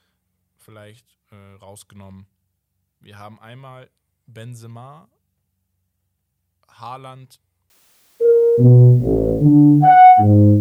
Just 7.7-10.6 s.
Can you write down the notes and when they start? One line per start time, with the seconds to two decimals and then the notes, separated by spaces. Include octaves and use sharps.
8.21 A#4
8.58 B2
9.00 A1
9.41 D3
9.83 F#5
10.18 G#2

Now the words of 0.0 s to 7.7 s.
vielleicht äh, rausgenommen. Wir haben einmal Benzema, Haaland